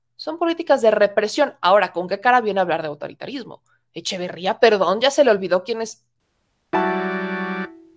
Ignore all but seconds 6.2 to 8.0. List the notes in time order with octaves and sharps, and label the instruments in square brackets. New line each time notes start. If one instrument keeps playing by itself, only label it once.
[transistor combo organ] F#3 G3 D5 [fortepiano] E4 F#4 A5